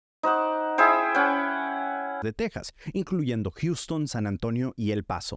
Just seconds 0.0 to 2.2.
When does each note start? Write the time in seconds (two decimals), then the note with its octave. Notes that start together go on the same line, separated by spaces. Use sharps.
0.23 D#4 C5 F#5 D6
0.78 E4 G#4 C5 G5
1.15 C#4 F#5 G5